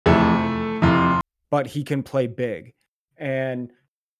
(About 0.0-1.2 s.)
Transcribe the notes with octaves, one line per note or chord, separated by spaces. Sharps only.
F2 C3 E3 A3 A4
F2 C3 E3 F3 F4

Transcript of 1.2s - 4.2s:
but he can play big and